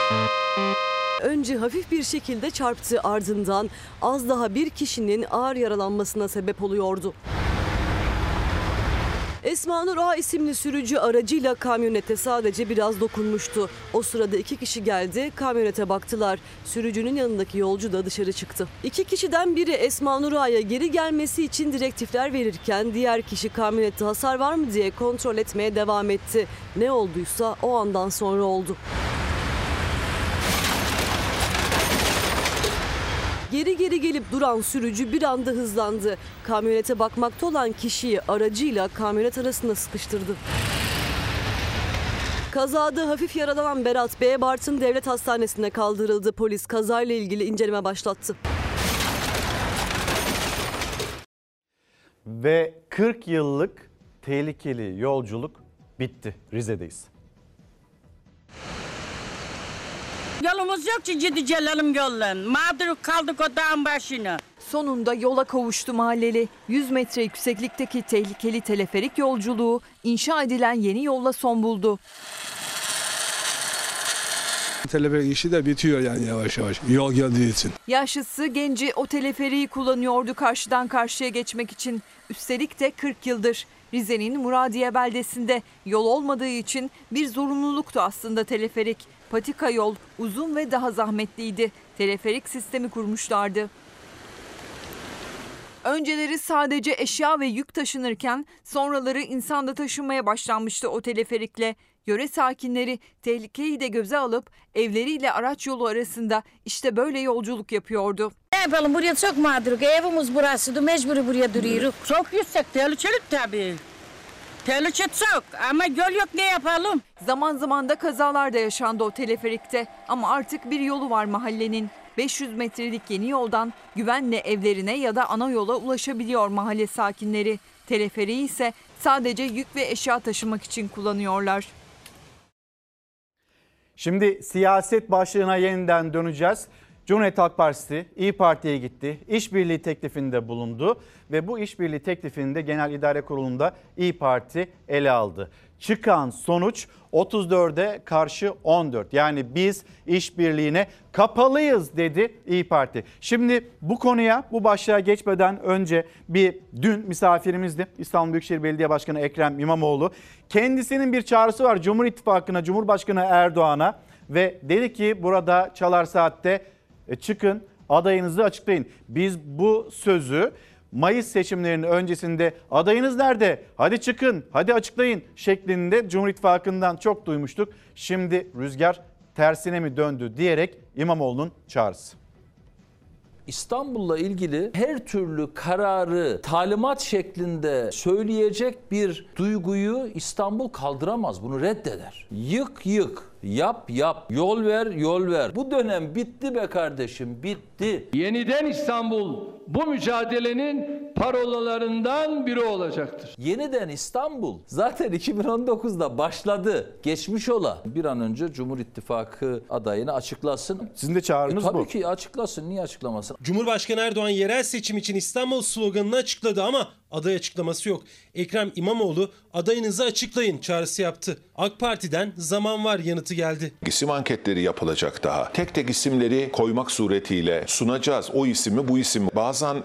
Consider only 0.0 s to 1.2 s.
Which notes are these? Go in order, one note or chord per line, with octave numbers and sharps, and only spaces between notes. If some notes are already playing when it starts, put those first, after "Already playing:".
Already playing: C5 D#5
A2
G3